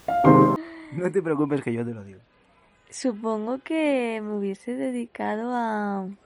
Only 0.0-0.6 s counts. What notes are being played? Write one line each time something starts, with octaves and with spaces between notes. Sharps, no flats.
F5
C3 D#3 G#3 C4 C6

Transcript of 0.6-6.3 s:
No te preocupes que yo te lo digo. Supongo que me hubiese dedicado a